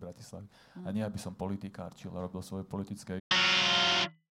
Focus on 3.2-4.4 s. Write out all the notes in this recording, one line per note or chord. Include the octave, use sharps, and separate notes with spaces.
F#3 F4